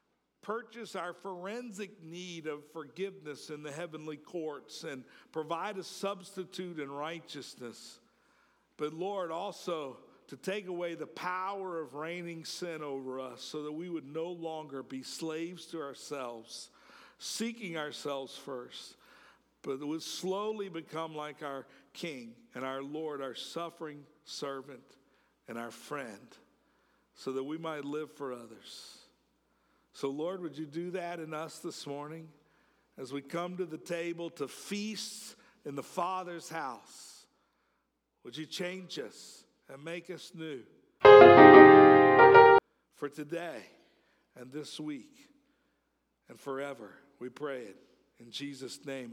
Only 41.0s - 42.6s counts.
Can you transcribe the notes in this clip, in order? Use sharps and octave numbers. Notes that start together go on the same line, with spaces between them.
G#4 C5
F4 G#4
D#4 G4
D#4 G4
G4 A#4
G4 A#4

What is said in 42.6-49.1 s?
for today and this week and forever? We pray it in Jesus' name.